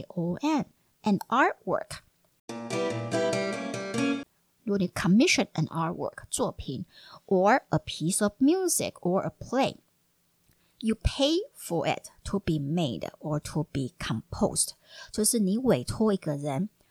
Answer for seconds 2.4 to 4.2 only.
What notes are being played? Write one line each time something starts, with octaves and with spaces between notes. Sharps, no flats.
A#2
G3 B3 E4 G4
A#2
G3 B3 E4 G4
G3
A#3 C#4
G3
A#3 C#4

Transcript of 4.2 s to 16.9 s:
如果你 commission an artwork 作品，or a piece of music or a play。you pay for it to be made or to be composed，就是你委托一个人